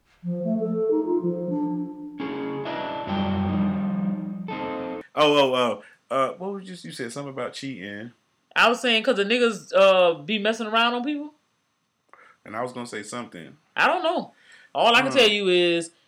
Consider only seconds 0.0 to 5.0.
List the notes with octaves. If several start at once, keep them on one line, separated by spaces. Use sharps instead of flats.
F3
A3
A4
D#4
F4
F3
D4
C#4 E4 G#4
D4 E4 B4 D#5 E5
F#2 F#3 G3 F4 D5 G5
F3 G3 D#4
C4 D#4 A4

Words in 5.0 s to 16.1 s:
Oh, oh, oh. Uh, what was you? You said something about cheating, I was saying because the niggas uh, be messing around on people. And I was gonna say something. I don't know. All I can Uh. tell you is